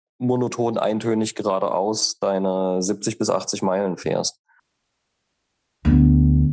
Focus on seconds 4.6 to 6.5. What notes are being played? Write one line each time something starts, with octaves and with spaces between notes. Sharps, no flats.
D2 B3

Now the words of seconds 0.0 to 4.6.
monoton, eintönig geradeaus deine 70 bis 80 Meilen fährst.